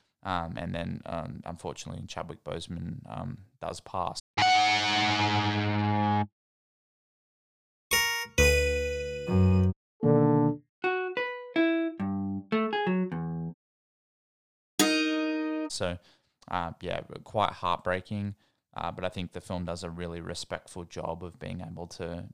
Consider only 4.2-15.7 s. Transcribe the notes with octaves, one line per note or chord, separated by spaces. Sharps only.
G#2 F#5
A#4 C#6
D2 B4 D#7
F#2
B2 D3 D#3 A#3 D4 A4
F#4
B4
E4
G2
A3
G#4
F#3
E2
D#4 A#4 D#5